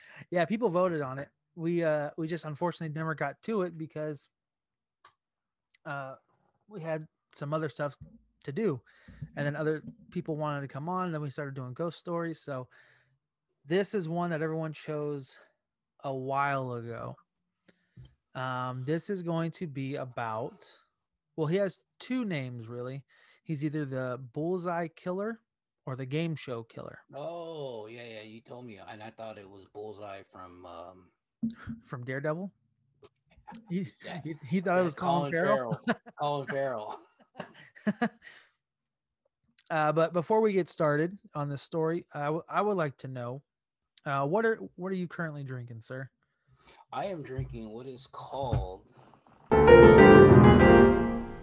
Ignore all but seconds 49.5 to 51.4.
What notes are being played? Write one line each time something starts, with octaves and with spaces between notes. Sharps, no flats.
D2 A4
C3 F3 A#4
A1 A4
G2 D3 F3 G4
F#1
E2 B2 G#3
A#1 G#4
F3 A#3 G4